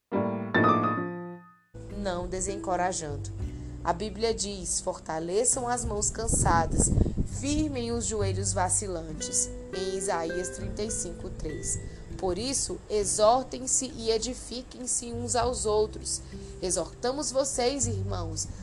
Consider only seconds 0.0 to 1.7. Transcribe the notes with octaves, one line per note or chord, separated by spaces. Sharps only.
A2 G3 A#3
A#1 A2 F3 A#3 D#4 A6
D#6
D6
D#6
F3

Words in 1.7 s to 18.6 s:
não desencorajando. A Bíblia diz: fortaleçam as mãos cansadas, firmem os joelhos vacilantes, em Isaías 35, 3. Por isso, exortem-se e edifiquem-se uns aos outros. Exortamos vocês, irmãos,